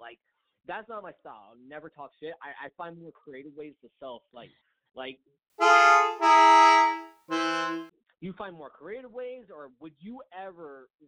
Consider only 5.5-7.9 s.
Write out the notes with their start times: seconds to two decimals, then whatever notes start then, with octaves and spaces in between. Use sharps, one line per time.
5.61 F4 G#4 A4
6.21 E4 G#4 A#5
7.31 E3 C5